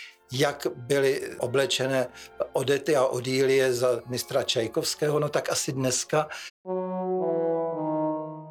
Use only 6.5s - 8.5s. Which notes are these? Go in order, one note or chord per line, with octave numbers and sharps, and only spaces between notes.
F#3
E3
D#3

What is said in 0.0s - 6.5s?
jak byly oblečené Odety a Odílie za mistra Čajkovského, no tak asi dneska